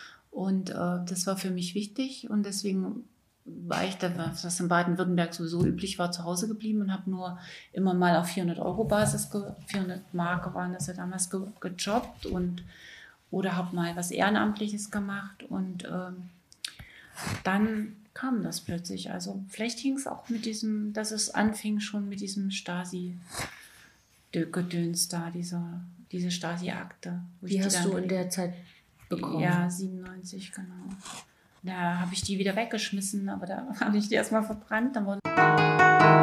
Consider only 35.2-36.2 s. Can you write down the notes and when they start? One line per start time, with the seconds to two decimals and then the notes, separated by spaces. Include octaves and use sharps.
35.25 E4
35.37 D#3 G#3 F#4
35.57 G#4
35.79 F#4
35.99 D#3 G#3 E4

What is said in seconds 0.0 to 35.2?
Und äh, das war für mich wichtig und deswegen war ich da, was in Baden-Württemberg sowieso üblich war, zu Hause geblieben und habe nur immer mal auf 400 Euro Basis, 400 Mark waren das ja damals ge gejobbt und oder habe mal was Ehrenamtliches gemacht und ähm, dann kam das plötzlich. Also vielleicht hing es auch mit diesem, dass es anfing schon mit diesem Stasi-Gedöns da, dieser, diese Stasi-Akte. Die hast du in der Zeit bekommen? Ja, 97, genau. Da habe ich die wieder weggeschmissen, aber da habe ich die erstmal verbrannt, dann wurde